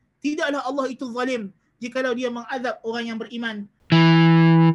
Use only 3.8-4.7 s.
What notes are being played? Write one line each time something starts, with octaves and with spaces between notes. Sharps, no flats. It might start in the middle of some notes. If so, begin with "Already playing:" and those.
E3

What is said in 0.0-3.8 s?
Tidaklah Allah itu zalim jikalau dia mengazab orang yang beriman